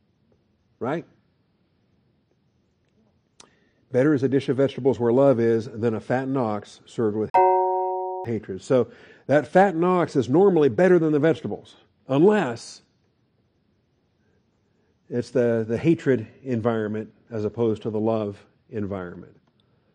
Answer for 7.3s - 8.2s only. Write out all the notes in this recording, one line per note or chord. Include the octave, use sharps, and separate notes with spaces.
F#4 C#5 F#5 A#5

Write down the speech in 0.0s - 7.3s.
Right? Better is a dish of vegetables where love is than a fattened ox served with